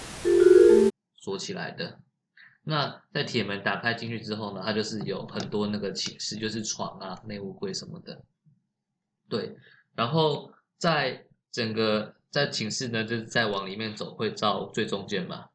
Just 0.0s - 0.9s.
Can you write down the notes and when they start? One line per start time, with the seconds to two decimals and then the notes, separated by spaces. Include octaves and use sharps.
0.25 F4 G4 A4
0.40 F4 F#4 G#4
0.55 F4 G#4 A#4
0.69 A3 G4 A4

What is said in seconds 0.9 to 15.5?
锁起来的。那在铁门打开进去之后呢，它就是有很多那个寝室，就是床啊、内务柜什么的。对，然后在整个在寝室呢，就是再往里面走会到最中间嘛。